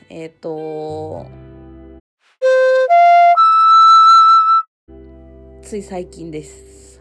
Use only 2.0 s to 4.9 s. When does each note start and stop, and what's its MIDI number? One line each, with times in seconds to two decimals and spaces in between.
2.42 2.87 72
2.89 3.34 77
3.36 4.58 88